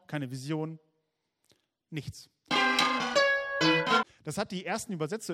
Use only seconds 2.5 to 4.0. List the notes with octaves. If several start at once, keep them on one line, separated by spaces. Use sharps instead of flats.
B3 G4
B3
A#3
C#5
D#3 B4
A3 B3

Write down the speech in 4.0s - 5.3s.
Das hat die ersten Übersetzer